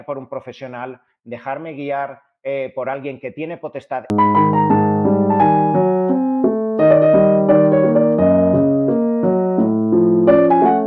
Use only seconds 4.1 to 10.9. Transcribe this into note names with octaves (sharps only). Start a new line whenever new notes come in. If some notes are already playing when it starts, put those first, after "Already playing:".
Already playing: G#2
B5
D#3 B5
A#5
G#2 A5
G3
A5
D#3 G#5
F#3
C4
A3
D#3 D#5
D5
D#5
G3
D#3 D5
C#5
A#3
D5
F#2 D#5
C#3
A#3
F#3
A2
F3
C#4 D5
G#5
A3 F#5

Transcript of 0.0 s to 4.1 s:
por un profesional, dejarme guiar eh, por alguien que tiene potestad